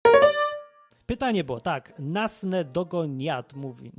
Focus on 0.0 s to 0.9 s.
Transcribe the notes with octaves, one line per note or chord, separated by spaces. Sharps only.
A#4
C#5
D5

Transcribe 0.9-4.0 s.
Pytanie było, tak. Nas nie dogoniat, mówi.